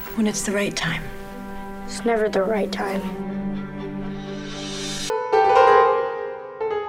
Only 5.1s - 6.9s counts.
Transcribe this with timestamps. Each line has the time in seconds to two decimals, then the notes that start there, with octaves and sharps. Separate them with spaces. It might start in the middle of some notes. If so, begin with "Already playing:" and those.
Already playing: A4 B4
5.32 G4 A4
5.44 G4
5.49 B4
5.55 A#4 C5
5.67 G#4 A#4
6.61 A4
6.71 G#4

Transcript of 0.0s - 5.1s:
When it's the right time. It's never the right time.